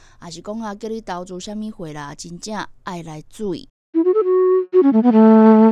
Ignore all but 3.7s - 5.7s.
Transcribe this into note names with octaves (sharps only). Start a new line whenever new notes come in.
E4
F#4
A4
F#4
F#4
C#4
A3
B3
A3